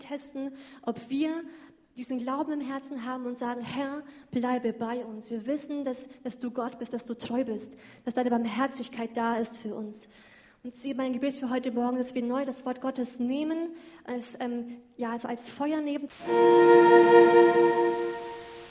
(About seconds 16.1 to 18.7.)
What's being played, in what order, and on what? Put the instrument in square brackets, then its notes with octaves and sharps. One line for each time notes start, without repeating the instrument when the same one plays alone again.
[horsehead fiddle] F4 A#4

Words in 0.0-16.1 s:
testen, ob wir diesen Glauben im Herzen haben und sagen, Herr, bleibe bei uns. Wir wissen, dass, dass du Gott bist, dass du treu bist, dass deine Barmherzigkeit da ist für uns. Und es mein Gebet für heute Morgen, dass wir neu das Wort Gottes nehmen, als, ähm, ja, also als Feuer neben